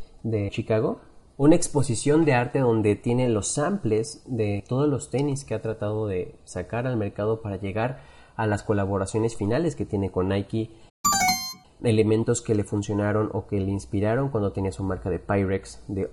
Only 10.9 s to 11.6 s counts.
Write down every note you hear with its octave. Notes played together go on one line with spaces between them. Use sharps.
D6
G5
F#5
C6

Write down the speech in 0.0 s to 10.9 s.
de Chicago una exposición de arte donde tiene los samples de todos los tenis que ha tratado de sacar al mercado para llegar a las colaboraciones finales que tiene con Nike,